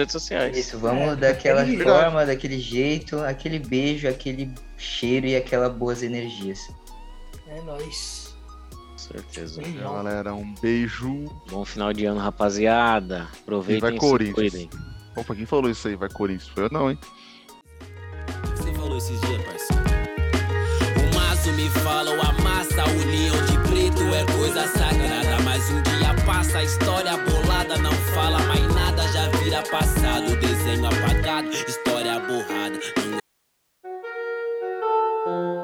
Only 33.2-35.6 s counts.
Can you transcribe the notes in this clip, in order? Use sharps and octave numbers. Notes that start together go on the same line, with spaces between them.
F#4
A#4
F#4
A4
F3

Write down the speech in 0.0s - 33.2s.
redes sociais. Isso, vamos é, daquela forma, daquele jeito, aquele beijo, aquele cheiro e aquelas boas energias. É nóis certeza. Beijão. Galera, um beijo. Bom final de ano, rapaziada. Aproveitem e vai Corinthians. Opa, quem falou isso aí? Vai Corinthians? Foi eu não, hein? Você falou esses dias, parceiro. Fala, amassa, a união de preto é coisa sagrada. Mas um dia passa, a história bolada não fala mais nada, já vira passado. Desenho apagado, história borrada. Não